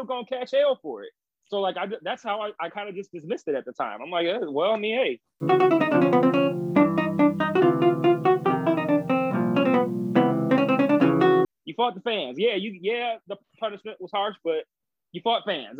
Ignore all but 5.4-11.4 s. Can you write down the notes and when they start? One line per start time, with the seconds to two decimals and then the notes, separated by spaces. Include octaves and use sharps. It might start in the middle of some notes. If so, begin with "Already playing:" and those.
Already playing: D2 C#3 E3
5.49 F#4
5.60 F#4
5.71 E4
5.81 D#4
5.91 D2 C3 F3 D4
6.02 C#4
6.13 B3
6.23 C4
6.34 C#4
6.76 G2 D4
6.80 E3
6.98 D#4
7.19 D4
7.40 D#4
7.55 F#4
7.61 D2 C3 E3 F4
7.82 F4
8.04 F4
8.25 F#4
8.45 F2 C3 D#3 G4
8.67 E4
8.77 D#4
8.89 D4
9.10 C4
9.31 C2 A#2 F3
9.56 C#4
9.65 C4
9.74 B3
10.15 C#2 C3 E3 B3
10.51 C4
10.58 C#4
10.69 C4
10.79 C#4
10.89 D4
11.00 F2 C#3 E3 C#4
11.21 F#4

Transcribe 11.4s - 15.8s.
you fought the fans. Yeah, you yeah, the punishment was harsh, but you fought fans.